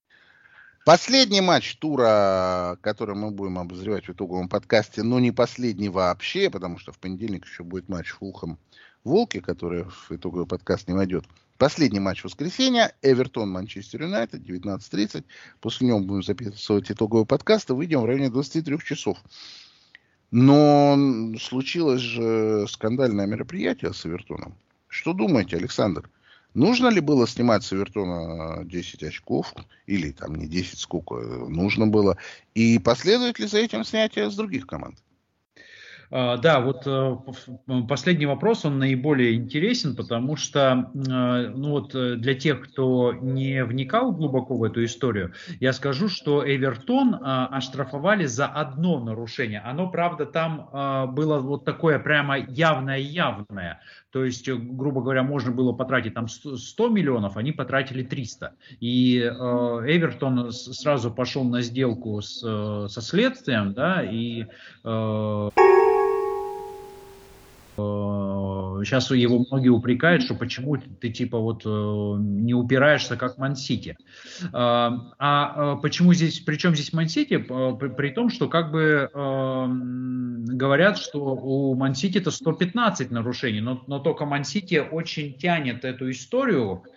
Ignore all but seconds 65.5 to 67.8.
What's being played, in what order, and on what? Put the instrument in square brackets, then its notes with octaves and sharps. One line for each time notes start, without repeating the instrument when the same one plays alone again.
[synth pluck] F#4 G4 A4 G#5 A#5 C#6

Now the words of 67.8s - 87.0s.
сейчас его многие упрекают, что почему ты типа вот э, не упираешься как Мансити. А, а почему здесь, причем здесь Мансити, при, том, что как бы говорят, что у Мансити это 115 нарушений, но, но только Мансити очень тянет эту историю.